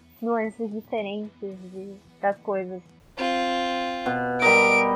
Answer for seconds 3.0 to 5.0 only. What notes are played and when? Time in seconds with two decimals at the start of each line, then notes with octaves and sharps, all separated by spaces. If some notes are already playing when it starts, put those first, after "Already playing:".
3.18 C4 F4
4.06 B2
4.42 G3 A#4 D#5 D7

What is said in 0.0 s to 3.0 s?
nuances diferentes de, das coisas.